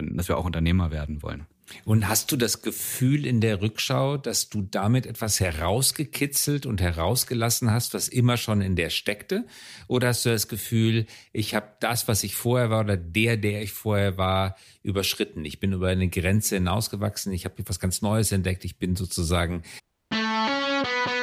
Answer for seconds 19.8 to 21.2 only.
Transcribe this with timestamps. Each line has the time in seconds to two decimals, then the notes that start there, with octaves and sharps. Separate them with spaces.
20.12 A3
20.47 C#4
20.84 B3
21.07 B3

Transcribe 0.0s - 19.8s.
dass wir auch Unternehmer werden wollen. Und hast du das Gefühl in der Rückschau, dass du damit etwas herausgekitzelt und herausgelassen hast, was immer schon in der steckte? Oder hast du das Gefühl, ich habe das, was ich vorher war oder der, der ich vorher war, überschritten? Ich bin über eine Grenze hinausgewachsen, ich habe etwas ganz Neues entdeckt, ich bin sozusagen